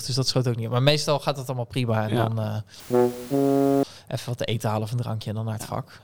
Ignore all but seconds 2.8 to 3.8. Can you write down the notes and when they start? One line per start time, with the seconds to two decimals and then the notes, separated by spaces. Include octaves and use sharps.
2.92 B2
3.31 C#3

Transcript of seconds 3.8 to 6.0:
even wat te eten halen of een drankje en dan naar het vak.